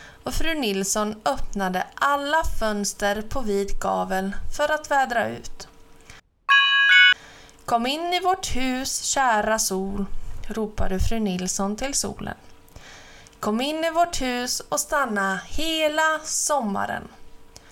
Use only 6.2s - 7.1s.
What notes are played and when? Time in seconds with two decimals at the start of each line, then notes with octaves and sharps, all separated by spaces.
6.49 C#6 G#6 D#7 F#7
6.89 F#6 C#7 F#7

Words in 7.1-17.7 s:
Kom in i vårt hus, kära sol, ropade fru Nilsson till solen. Kom in i vårt hus och stanna hela sommaren.